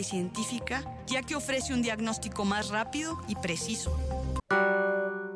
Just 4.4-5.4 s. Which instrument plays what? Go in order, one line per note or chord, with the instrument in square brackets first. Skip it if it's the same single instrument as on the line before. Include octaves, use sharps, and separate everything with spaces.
[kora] F#3 G3 [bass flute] D5 [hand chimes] D6 F#6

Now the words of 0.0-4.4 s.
y científica, ya que ofrece un diagnóstico más rápido y preciso.